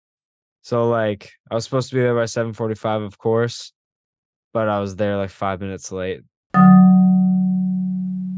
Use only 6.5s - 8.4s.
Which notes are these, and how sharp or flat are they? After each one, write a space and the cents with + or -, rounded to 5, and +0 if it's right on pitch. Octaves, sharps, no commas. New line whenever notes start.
D3 +30 F#3 +0 D#6 +0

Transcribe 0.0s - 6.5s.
So like I was supposed to be there by 7:45, of course, but I was there like five minutes late,